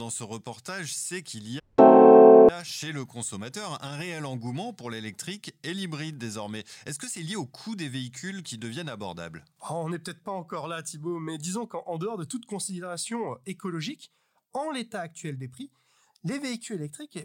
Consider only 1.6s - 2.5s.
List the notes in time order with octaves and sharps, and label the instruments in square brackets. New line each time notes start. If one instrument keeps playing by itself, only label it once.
[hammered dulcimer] D#3 F#3 A3 C4